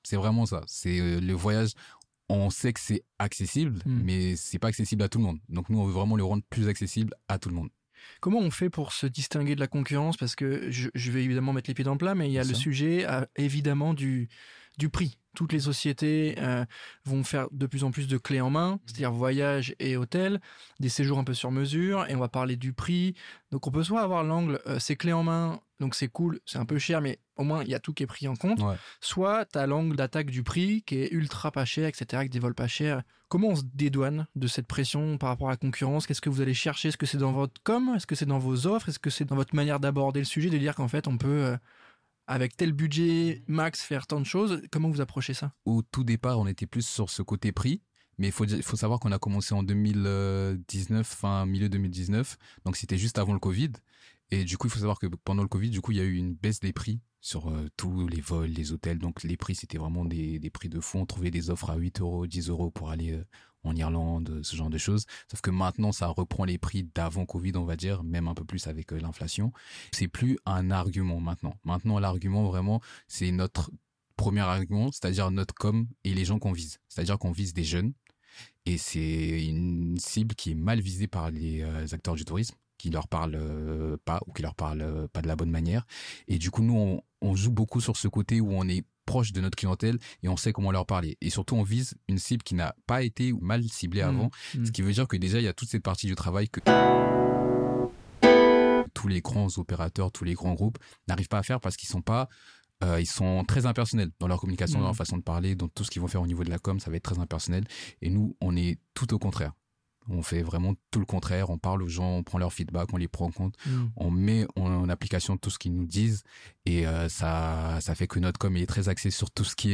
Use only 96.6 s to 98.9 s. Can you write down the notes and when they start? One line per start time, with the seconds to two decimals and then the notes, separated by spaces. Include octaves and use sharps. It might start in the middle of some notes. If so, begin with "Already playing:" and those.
96.66 D2 B2 E4 F#5
98.23 B3 E4 G4 A4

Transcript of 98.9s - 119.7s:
tous les grands opérateurs, tous les grands groupes n'arrivent pas à faire parce qu'ils sont pas euh, ils sont très impersonnels dans leur communication, dans leur mmh. façon de parler, dans tout ce qu'ils vont faire au niveau de la com, ça va être très impersonnel. Et nous, on est tout au contraire. On fait vraiment tout le contraire. On parle aux gens, on prend leur feedback, on les prend en compte, on met en, application tout ce qu'ils nous disent et euh, ça, ça fait que notre com est très axé sur tout ce qui